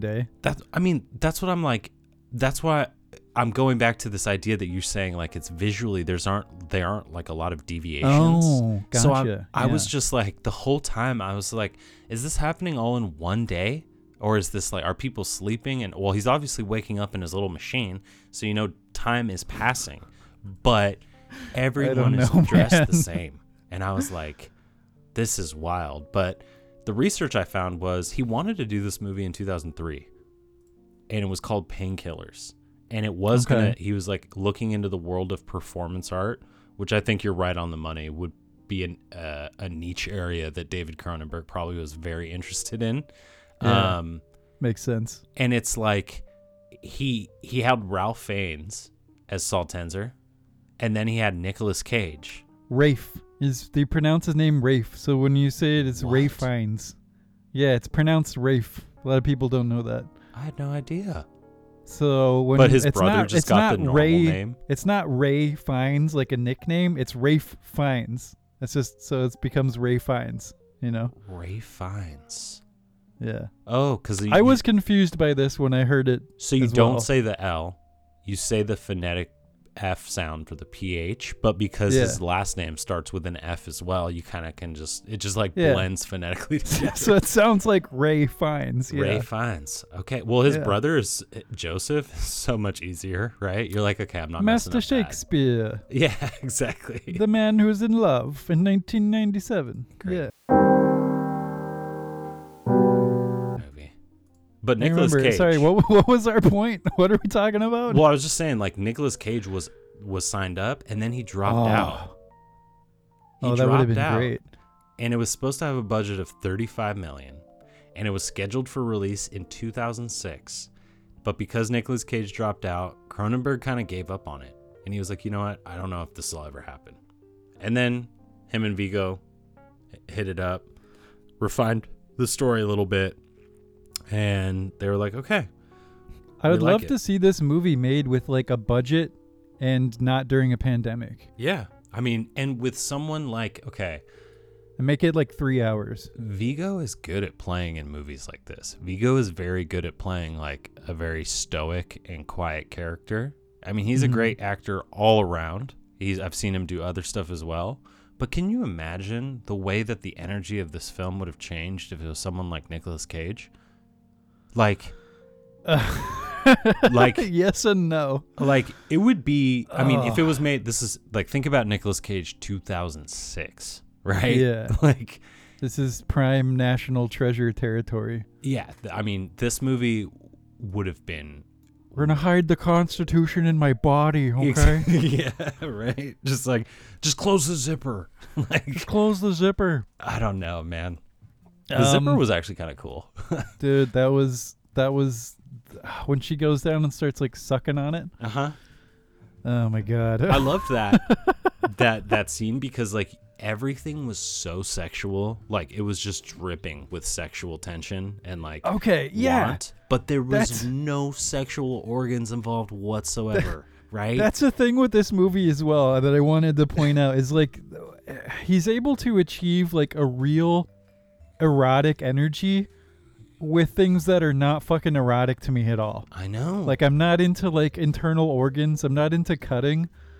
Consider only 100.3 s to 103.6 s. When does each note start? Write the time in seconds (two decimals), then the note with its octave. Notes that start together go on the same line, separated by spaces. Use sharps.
100.49 D#2 D#3 G3 C4
102.66 B2 G3 B3